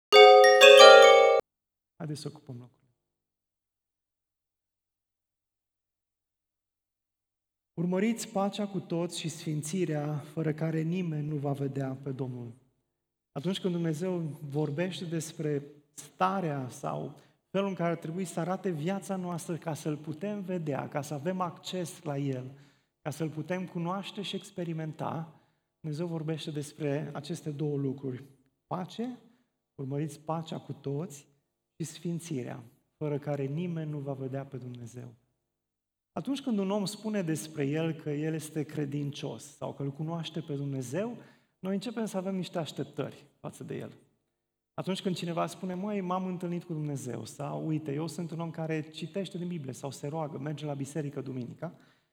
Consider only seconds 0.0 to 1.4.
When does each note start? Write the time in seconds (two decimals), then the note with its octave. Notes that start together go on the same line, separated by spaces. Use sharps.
0.13 G#4 C5 F#5
0.44 A#6
0.61 G#4 C5 C#5 C#6 D#7 E7
0.78 A#4 D#5 G5 D6 F#7 G7
1.02 D6 C#7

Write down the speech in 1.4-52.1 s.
Haideți să ocupăm locurile. Urmăriți pacea cu toți și sfințirea, fără care nimeni nu va vedea pe Domnul. Atunci când Dumnezeu vorbește despre starea sau felul în care ar trebui să arate viața noastră ca să-L putem vedea, ca să avem acces la El, ca să-L putem cunoaște și experimenta, Dumnezeu vorbește despre aceste două lucruri. Pace, urmăriți pacea cu toți și sfințirea, fără care nimeni nu va vedea pe Dumnezeu. Atunci când un om spune despre el că el este credincios sau că îl cunoaște pe Dumnezeu, noi începem să avem niște așteptări față de el. Atunci când cineva spune, măi, m-am întâlnit cu Dumnezeu, sau uite, eu sunt un om care citește din Biblie, sau se roagă, merge la biserică duminica,